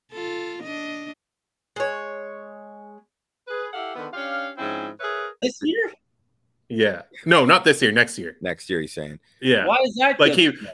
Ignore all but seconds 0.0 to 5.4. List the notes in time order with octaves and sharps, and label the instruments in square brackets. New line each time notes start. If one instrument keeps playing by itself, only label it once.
[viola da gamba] F4 A4
D4 D#5
[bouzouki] G#3 C#5
[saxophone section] G#4 B4
E4 G4 A4 F5 F#5
D3 D#3 B3
C#4 D4 G4 F5
G#2 F3 C4 C#4 E4
G#4 A#4 B4 C#5 E5